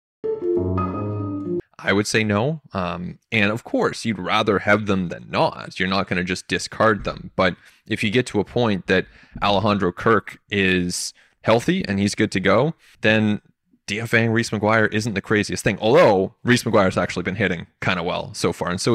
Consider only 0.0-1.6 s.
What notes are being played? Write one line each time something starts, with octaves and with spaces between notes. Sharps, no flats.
A4
F4
F#2
D#6
G#2
D4
F3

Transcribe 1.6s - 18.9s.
I would say no. Um, and of course, you'd rather have them than not. You're not going to just discard them. But if you get to a point that Alejandro Kirk is healthy and he's good to go, then DFAing Reese McGuire isn't the craziest thing. Although Reese McGuire's actually been hitting kind of well so far, and so